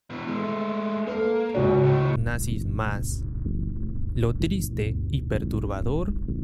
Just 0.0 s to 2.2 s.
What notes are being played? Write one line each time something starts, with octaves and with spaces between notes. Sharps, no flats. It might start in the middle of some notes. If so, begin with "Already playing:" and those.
B2 E3
G#3 A3
A#3 A4 B4
C#2 G#2 F#4 C#5
B1 A2